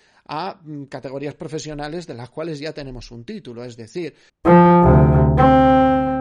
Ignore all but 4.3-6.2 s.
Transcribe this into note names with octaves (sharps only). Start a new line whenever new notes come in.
F3
D2 C3
C4